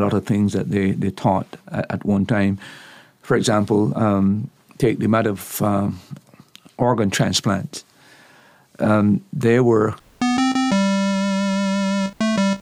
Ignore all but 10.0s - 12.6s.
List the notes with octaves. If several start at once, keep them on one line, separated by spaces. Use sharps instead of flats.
B3
C4
C4
G3
A3
G3